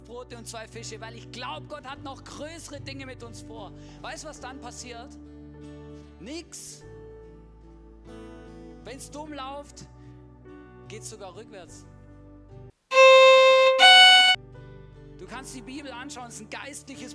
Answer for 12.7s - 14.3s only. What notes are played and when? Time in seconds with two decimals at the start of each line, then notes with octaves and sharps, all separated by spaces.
12.93 C5
13.80 F#5